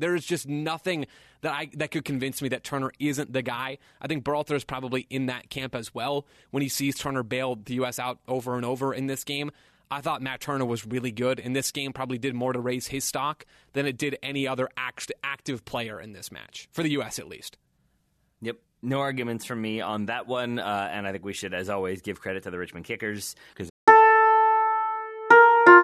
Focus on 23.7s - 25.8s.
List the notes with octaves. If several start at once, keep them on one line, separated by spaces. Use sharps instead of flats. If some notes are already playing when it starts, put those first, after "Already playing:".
A4
A#4
F4